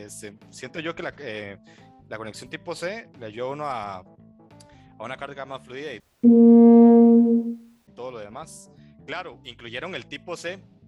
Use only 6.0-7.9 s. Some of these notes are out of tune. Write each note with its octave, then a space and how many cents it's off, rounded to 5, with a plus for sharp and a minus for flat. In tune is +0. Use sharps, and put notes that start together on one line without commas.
A#3 +0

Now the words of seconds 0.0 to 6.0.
Este, siento yo que la, eh, la, conexión tipo C le ayuda a uno a, a, una carga más fluida y